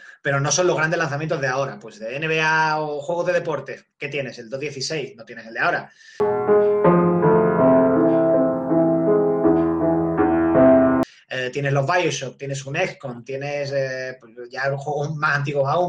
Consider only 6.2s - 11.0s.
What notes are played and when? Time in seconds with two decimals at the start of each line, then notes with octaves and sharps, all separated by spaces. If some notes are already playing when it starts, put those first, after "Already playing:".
Already playing: B2 G#3
6.47 G#3
6.84 F3
7.22 D2
7.58 C3
7.95 E3
8.33 C4
8.69 E3
9.07 G#3
9.44 E2
9.80 E3
10.18 E2
10.55 C3